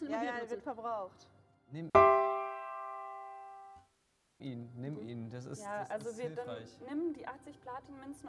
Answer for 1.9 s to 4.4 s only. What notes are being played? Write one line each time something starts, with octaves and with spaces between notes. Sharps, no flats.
G4 E5 C6 D6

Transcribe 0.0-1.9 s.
du ihn ja, ja, er wird verbraucht. Nimm